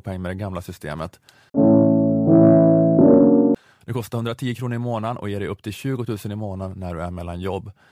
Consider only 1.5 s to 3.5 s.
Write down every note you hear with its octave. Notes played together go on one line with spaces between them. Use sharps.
A2 E3 A3 C#4
A2 E3 A3 C#4
C#3 F#3 A#3 D4